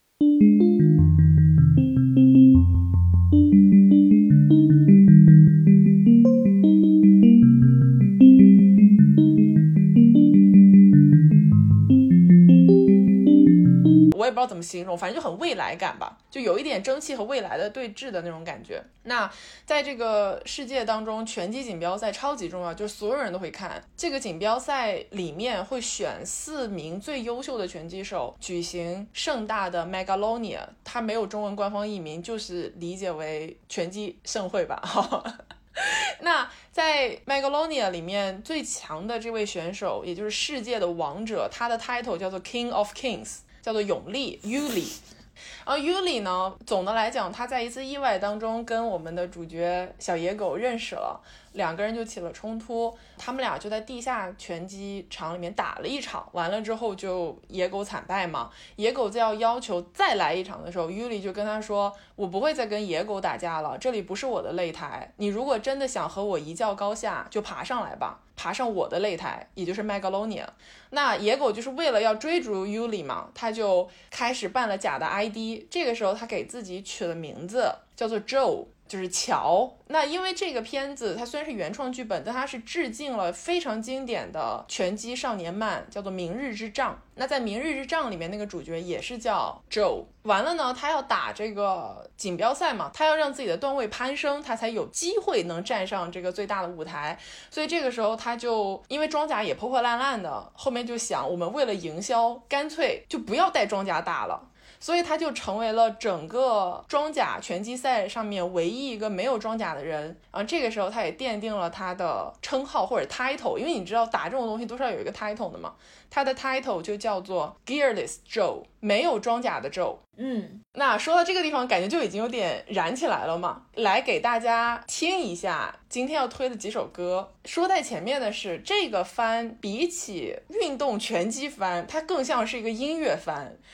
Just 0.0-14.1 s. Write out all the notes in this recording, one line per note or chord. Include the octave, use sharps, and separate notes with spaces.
D4
G#3
F4
D#3
F2
D#3
D#3
C3
C4
C3
C4
C4
F2
F2
F2
F2
D4
G3
G3
D4
G#3
D3
D#4
D3
G3
D#3
D#3
D#3
G3
G3
A#3
C5
G3
D#4
D#4
G3
A#3
C3
C3
C3
G3
C4
G3
G3
G#3
D3
D#4
G#3
D#3
G3
A#3
D4
G3
G3
G3
D3
D#3
G#3
G#2
G#2
C4
F3
F3
C4
G4
G3
G3
D4
F3
C3
D#4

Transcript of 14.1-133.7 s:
我也不知道怎么形容，反正就很未来感吧，就有一点蒸汽和未来的对峙的那种感觉。那在这个世界当中，拳击锦标赛超级重要，就是所有人都会看。这个锦标赛里面会选四名最优秀的拳击手，举行盛大的 Megalonia，它没有中文官方译名，就是理解为拳击盛会吧。那在 Megalonia 里面最强的这位选手，也就是世界的王者，他的 title 叫做 King of Kings，叫做永利 Yuli。而 Yuli 呢，总的来讲，他在一次意外当中跟我们的主角小野狗认识了，两个人就起了冲突，他们俩就在地下拳击场里面打了一场，完了之后就野狗惨败嘛。野狗在要要求再来一场的时候，Yuli 就跟他说：“我不会再跟野狗打架了，这里不是我的擂台，你如果真的想和我一较高下，就爬上来吧。”爬上我的擂台，也就是 Megalonia。那野狗就是为了要追逐 Yuli 嘛，他就开始办了假的 ID。这个时候，他给自己取了名字，叫做 Joe，就是乔。那因为这个片子它虽然是原创剧本，但它是致敬了非常经典的拳击少年漫，叫做《明日之仗》。那在《明日之仗》里面，那个主角也是叫 Joe。完了呢，他要打这个锦标赛嘛，他要让自己的段位攀升，他才有机会能站上这个最大的舞台。所以这个时候，他就因为装甲也破破烂烂的，后面就想，我们为了营销，干脆就不要带装甲打了。所以他就成为了整个装甲拳击赛上面唯一一个没有装甲的人。啊这个时候，他也奠定了他的称号或者 title，因为你知道打这种东西都是要有一个 title 的嘛。他的 title 就叫做 Gearless Joe，没有装甲的 Joe。嗯，那说到这个地方，感觉就已经有点燃起来了嘛。来给大家听一下今天要推的几首歌。说在前面的是，这个番比起运动拳击番，它更像是一个音乐番，